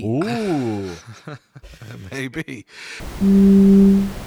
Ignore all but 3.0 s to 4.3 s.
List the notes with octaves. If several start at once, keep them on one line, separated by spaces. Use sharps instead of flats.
G3